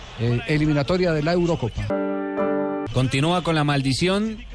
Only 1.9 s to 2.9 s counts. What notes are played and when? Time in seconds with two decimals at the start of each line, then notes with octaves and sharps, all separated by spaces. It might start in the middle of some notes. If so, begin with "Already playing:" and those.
Already playing: G3 D4 A4 D5
2.37 G3 D4 A4 D5